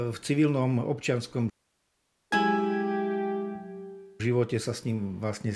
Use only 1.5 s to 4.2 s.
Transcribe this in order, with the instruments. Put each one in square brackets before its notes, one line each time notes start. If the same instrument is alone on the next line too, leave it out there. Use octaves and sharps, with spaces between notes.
[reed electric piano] F#3 G#3 G#6 [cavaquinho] E4 G#5 [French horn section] G4